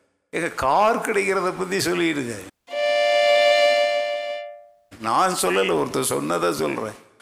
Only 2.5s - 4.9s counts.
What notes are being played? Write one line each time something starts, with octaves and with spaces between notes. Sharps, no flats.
D5 F5